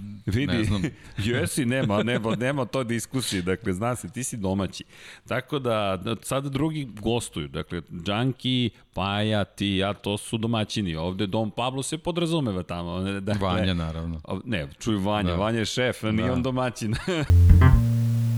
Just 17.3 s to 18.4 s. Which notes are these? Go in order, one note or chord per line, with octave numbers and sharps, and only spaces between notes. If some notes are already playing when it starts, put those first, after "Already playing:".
Already playing: F2
D#3
C3
A#2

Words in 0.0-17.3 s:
Vidi, ne znam. jesi, nema, nema, nema to diskusije, dakle, zna se, ti si domaći. Tako da, da sada drugi gostuju, dakle, Džanki, Paja, ti, ja, to su domaćini. Ovde Dom Pablo se podrazumeva tamo. Dakle, Vanja, naravno. Ne, čuj Vanja, da. Vanja je šef, nije Da. on domaćin.